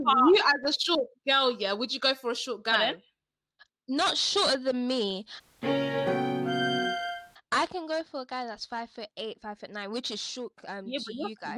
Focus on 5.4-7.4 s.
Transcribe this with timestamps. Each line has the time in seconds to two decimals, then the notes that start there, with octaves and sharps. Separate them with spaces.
5.63 A#2 C#3 C#4 A#4
6.07 F#3 A3 B3 G5
6.46 F5 G6